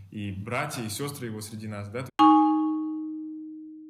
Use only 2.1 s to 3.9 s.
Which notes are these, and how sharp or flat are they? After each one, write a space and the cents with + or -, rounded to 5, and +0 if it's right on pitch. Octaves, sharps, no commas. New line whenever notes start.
D#4 +0 G#5 +0 C#6 +0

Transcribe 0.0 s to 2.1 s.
и братья, и сестры его среди нас, да, то